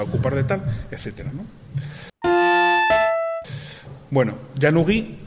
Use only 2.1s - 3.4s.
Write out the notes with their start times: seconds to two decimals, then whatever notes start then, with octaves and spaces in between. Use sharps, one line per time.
2.24 F4 A5
2.90 E5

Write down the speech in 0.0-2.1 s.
a ocupar de tal, etcétera, ¿no?